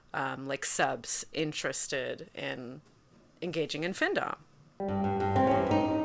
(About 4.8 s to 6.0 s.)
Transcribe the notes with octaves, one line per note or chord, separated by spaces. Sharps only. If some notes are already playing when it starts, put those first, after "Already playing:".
Already playing: G3
G2
G2
G2
E3 C4
G2 C#4
G2 D#4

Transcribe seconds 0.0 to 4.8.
um, like subs interested in engaging in findom?